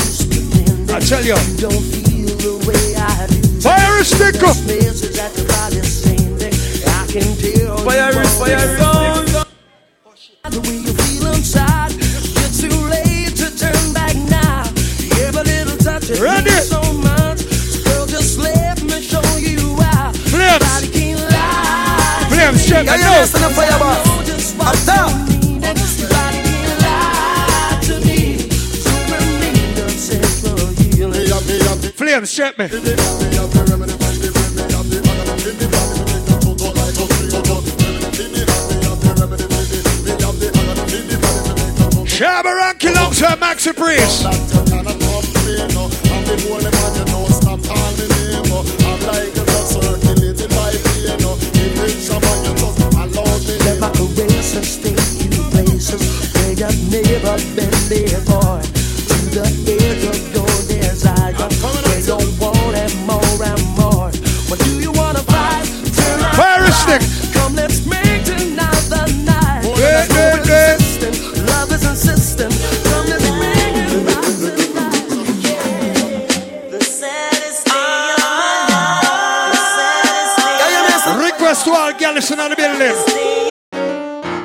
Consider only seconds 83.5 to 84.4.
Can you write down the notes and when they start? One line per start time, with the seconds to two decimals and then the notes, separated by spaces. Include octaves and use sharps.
83.72 F#3 C#4 D#4 A#4 C#5
83.89 D4
84.22 F2 A#2 F3 D#4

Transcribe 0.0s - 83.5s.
I tell you. Fire is stick up. Fire is fire The way you feel inside, it's too late to turn back now. Every little touch it Ready? means so much. So girl, just let me show you how. Flips. Nobody can lie. Flames, check Yeah, it you out. listen to fire, boss. Up down. Healing. Flames, me. Shabba Ranks alongside Maxi Priest. Let my caresses take you places where you've never been before. To the edge of your desire, girls in the building.